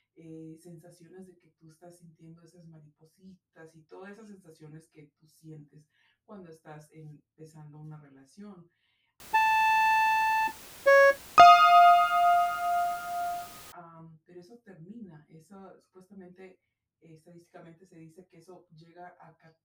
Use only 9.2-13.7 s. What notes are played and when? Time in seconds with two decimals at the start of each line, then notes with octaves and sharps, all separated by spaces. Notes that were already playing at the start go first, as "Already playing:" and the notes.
9.34 A5
10.86 C#5
11.38 F5 D#6